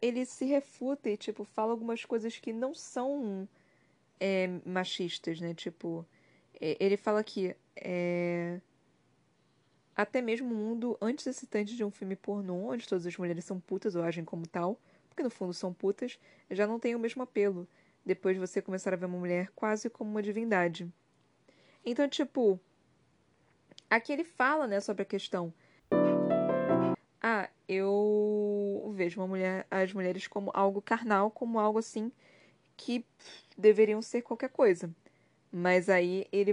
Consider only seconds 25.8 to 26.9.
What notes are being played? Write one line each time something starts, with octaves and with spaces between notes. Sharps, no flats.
D3 F#3 B3 E4 D5
E5
C5
C3 F#3 C4 E4 E5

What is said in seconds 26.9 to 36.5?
Ah, eu vejo uma mulher, as mulheres como algo carnal, como algo assim que deveriam ser qualquer coisa. Mas aí ele